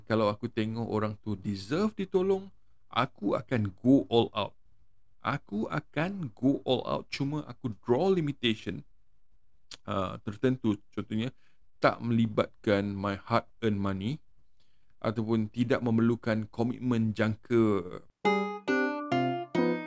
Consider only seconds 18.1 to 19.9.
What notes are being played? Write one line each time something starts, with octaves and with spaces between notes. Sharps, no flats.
G3 G#4
C4 D4 G4
C3 F4
F3 B3 D#4